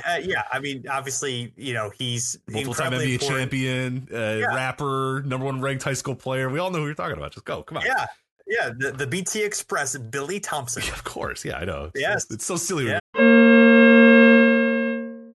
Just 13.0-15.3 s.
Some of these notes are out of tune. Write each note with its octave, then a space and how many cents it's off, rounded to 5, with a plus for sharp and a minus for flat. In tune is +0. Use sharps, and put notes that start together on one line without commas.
A#3 -15 C5 +45